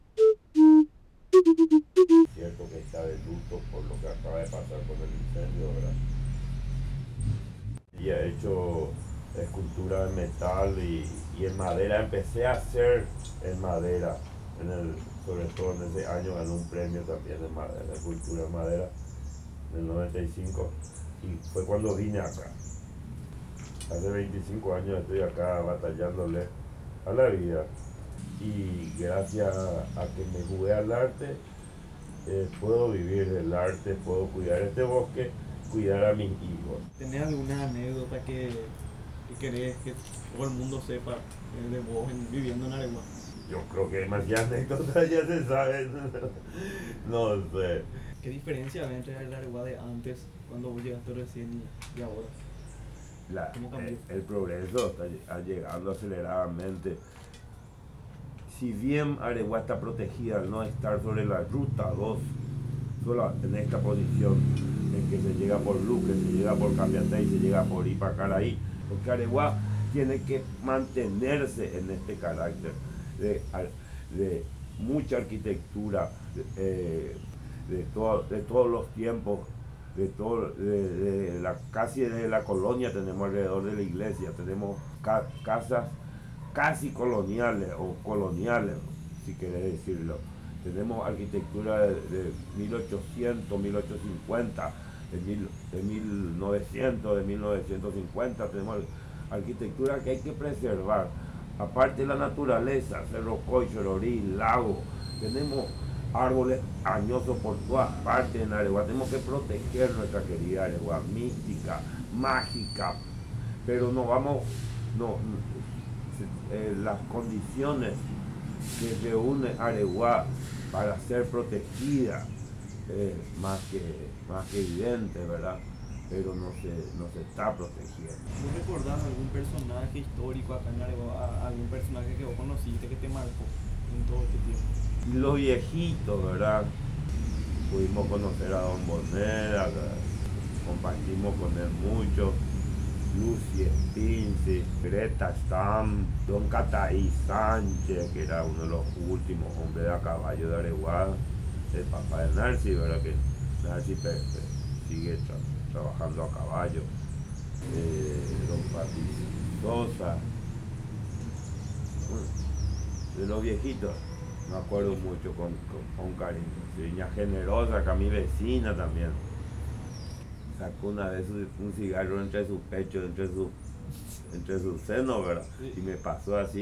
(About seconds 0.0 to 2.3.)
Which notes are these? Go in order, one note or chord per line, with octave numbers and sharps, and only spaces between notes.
A4
D#4
F#4
E4
E4
D#4
F#4
E4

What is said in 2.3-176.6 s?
cierto que está de luto por lo que acaba de pasar con el incendio, ¿verdad? Y ha hecho escultura en metal y, en madera. Empecé a hacer en madera, en el, sobre todo en ese año ganó un premio también en madera, escultura en madera, en el 95, y fue cuando vine acá. Hace 25 años estoy acá batallándole a la vida y gracias a que me jugué al arte, eh, puedo vivir del arte, puedo cuidar este bosque, cuidar a mis hijos. ¿Tenés alguna anécdota que, que querés que todo el mundo sepa eh, de vos viviendo en Areguá? Yo creo que demasiadas anécdotas ya se saben. no sé. ¿Qué diferencia hay entre el Areguá de antes, cuando vos llegaste recién y, ahora? el, el, progreso está llegando aceleradamente si bien Areguá está protegida al no estar sobre la ruta 2, solo en esta posición en que se llega por Luque, se llega por y se llega por Ipacaraí, porque Areguá tiene que mantenerse en este carácter de, mucha arquitectura, de, eh, todos los tiempos, de, todo, de, la, casi de la colonia tenemos alrededor de la iglesia, tenemos casas casi coloniales o coloniales, si querés decirlo. Tenemos arquitectura de, 1800, 1850, de, 1900, de 1950. Tenemos arquitectura que hay que preservar. Aparte de la naturaleza, Cerro Coy, Chororí, lago, tenemos árboles añosos por todas partes en Areguá. Tenemos que proteger nuestra querida Areguá, mística, mágica, pero no vamos, no, eh, las condiciones que reúne Areguá para ser protegida es más, que, más que evidente, ¿verdad? Pero no se, no se está protegiendo. ¿Vos recordás algún personaje histórico acá en Areguá, algún personaje que vos conociste que te marcó en todo este tiempo? Los viejitos, ¿verdad? Pudimos conocer a Don Bonera, compartimos con él mucho Lucy Spincy, Greta Stam, Don Cataí Sánchez, que era uno de los últimos hombres a caballo de Areguá, el papá de Narci, ¿verdad? Que Narci sigue trabajando a caballo. Eh, don Patricio Sosa, de los viejitos, me acuerdo mucho con, con, cariño. Niña generosa, que a mi vecina también. Sacó una vez un cigarro entre sus pechos, entre sus entre sus senos, ¿verdad? Y me pasó así